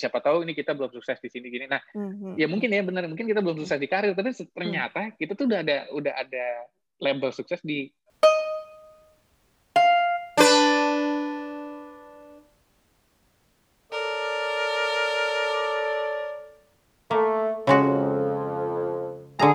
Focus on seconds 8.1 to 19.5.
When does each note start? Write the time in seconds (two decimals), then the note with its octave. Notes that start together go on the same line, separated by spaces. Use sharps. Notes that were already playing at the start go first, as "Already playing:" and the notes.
8.23 D#5
9.76 F5
10.37 D4 B4
13.92 A4 A#4 C#5 D5
17.11 A3 A#3
17.67 F2 C#3 G#3 F#4
19.39 D3 G#4 A#5